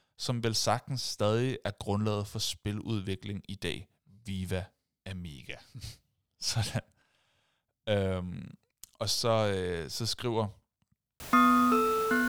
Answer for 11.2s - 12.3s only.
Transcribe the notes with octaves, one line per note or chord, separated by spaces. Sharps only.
B3 D#6
A4 E6
B3 F#6